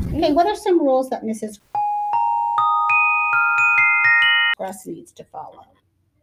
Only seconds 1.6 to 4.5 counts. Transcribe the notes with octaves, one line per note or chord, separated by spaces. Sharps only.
G#5
A#5
D#6
D#7
F6
D#7
C7
A#6
F#7